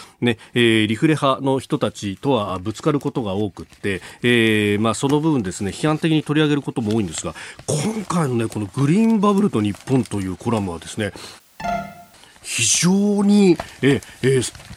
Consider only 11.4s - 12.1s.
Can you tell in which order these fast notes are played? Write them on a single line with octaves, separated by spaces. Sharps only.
A5 F5 E5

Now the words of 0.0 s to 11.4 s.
ね、えー、リフレ派の人たちとはぶつかることが多くって、えー、まあその部分ですね批判的に取り上げることも多いんですが今回のねこのグリーンインバブルと日本というコラムはですね